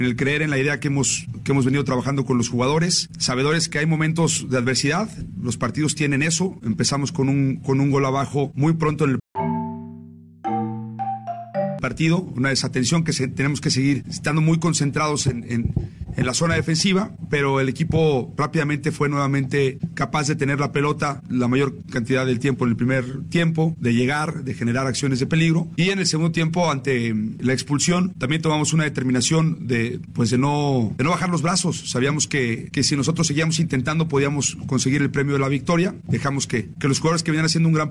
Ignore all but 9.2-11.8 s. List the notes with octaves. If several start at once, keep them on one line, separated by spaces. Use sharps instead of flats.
G2 E3 A#3 A5
A#2 A3 E4 G5
G5
F5
D3 G3 D5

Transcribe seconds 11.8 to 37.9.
partido, una desatención que tenemos que seguir estando muy concentrados en, en- en la zona defensiva, pero el equipo rápidamente fue nuevamente capaz de tener la pelota la mayor cantidad del tiempo en el primer tiempo, de llegar, de generar acciones de peligro. Y en el segundo tiempo ante la expulsión también tomamos una determinación de pues de no de no bajar los brazos, sabíamos que, que si nosotros seguíamos intentando podíamos conseguir el premio de la victoria, dejamos que, que los jugadores que venían haciendo un gran